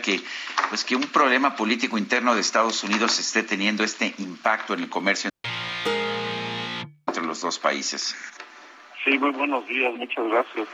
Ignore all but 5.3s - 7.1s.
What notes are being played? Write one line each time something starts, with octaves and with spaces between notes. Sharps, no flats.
A#2 F3
G#3 A#4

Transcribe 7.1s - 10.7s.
entre los dos países. Sí, muy buenos días. Muchas gracias